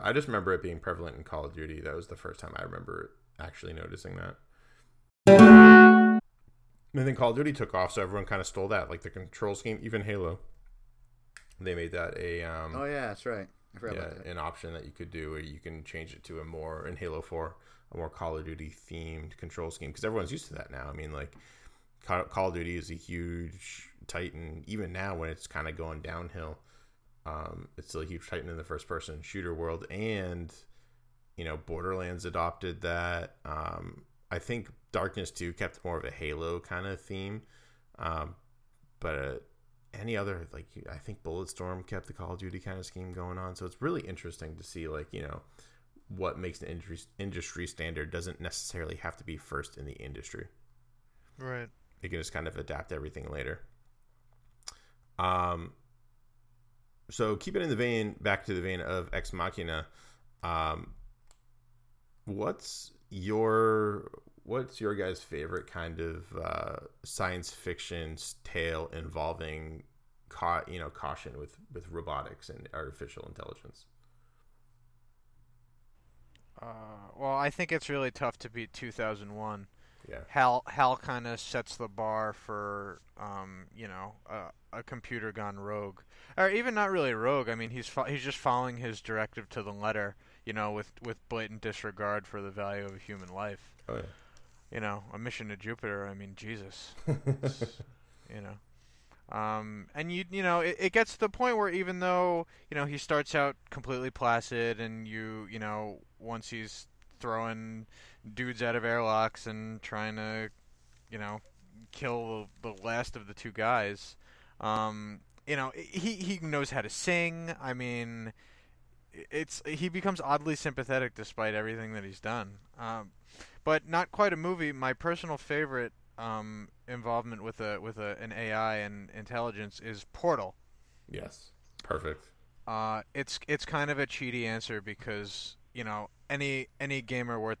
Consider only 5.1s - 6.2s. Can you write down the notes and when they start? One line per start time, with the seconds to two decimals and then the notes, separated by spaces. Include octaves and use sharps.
5.27 G3
5.38 A3 F#4